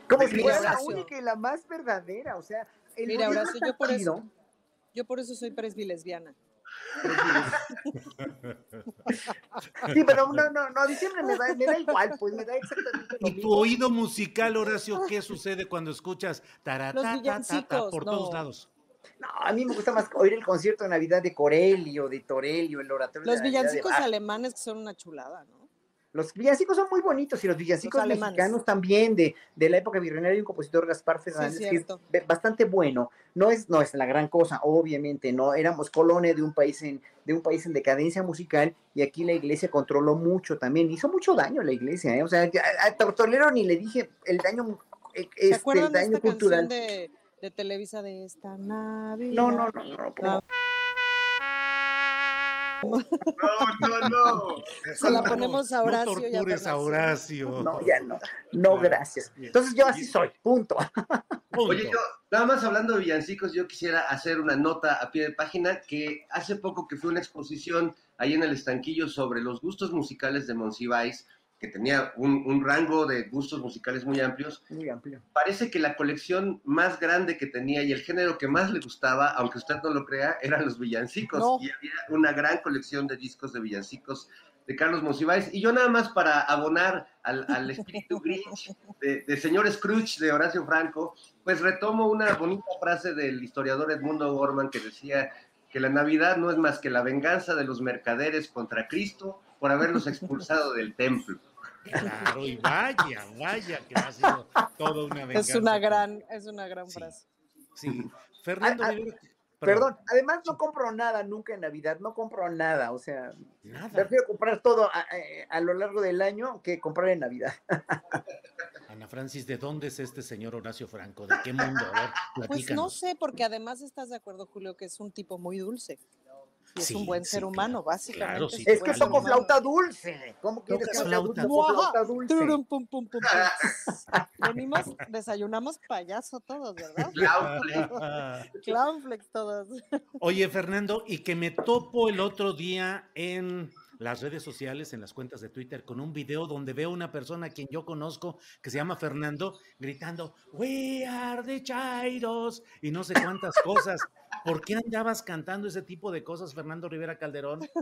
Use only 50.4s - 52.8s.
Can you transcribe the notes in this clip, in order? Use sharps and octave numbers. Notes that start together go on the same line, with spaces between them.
B4
B4
C#4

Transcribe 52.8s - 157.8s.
No, no, no. Se la ponemos a Horacio tortures a. No, ya no, no, gracias. Entonces yo así soy, punto. Punto. Oye, yo, nada más hablando de villancicos, yo quisiera hacer una nota a pie de página que hace poco que fue una exposición ahí en el estanquillo sobre los gustos musicales de Monsiváis, que tenía un, un rango de gustos musicales muy amplios. Muy amplio. Parece que la colección más grande que tenía y el género que más le gustaba, aunque usted no lo crea, eran los villancicos. No. Y había una gran colección de discos de villancicos de Carlos Monsiváis. Y yo nada más para abonar al, al espíritu Grinch de, de señor Scrooge de Horacio Franco, pues retomo una bonita frase del historiador Edmundo Gorman que decía que la Navidad no es más que la venganza de los mercaderes contra Cristo por haberlos expulsado del templo. Claro, y vaya, vaya, que ha sido toda una venganza. Es una gran, es una gran Sí. frase. Sí. Fernando Ah, ah, Perdón, además no compro nada nunca en Navidad, no compro nada, o sea, Nada. prefiero comprar todo a, a- a lo largo del año que comprar en Navidad. Ana Francis, ¿de dónde es este señor Horacio Franco? ¿De qué mundo? A ver, Pues no sé, porque además estás de acuerdo, Julio, que es un tipo muy dulce. Y es Sí, un buen sí, ser humano, claro, básicamente. claro, sí, Es que toco flauta dulce. ¿Cómo quieres que sea flauta. flauta dulce. turum, pum, pum, pum, pum. Venimos, desayunamos payaso todos, ¿verdad? Clownflex todos. Oye, Fernando, y que me topo el otro día en las redes sociales, en las cuentas de Twitter, con un video donde veo una persona a quien yo conozco, que se llama Fernando, gritando, We are the Chairos, y no sé cuántas cosas. ¿Por qué andabas cantando ese tipo de cosas, Fernando Rivera Calderón?